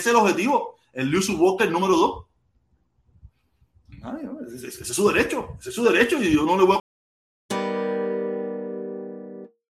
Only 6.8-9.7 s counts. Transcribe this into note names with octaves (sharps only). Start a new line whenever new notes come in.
D#3 G3 B3 G4 A#4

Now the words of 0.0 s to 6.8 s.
es el objetivo, el Lucius Walker número 2. Ese, ese es su derecho, ese es su derecho y yo no le voy a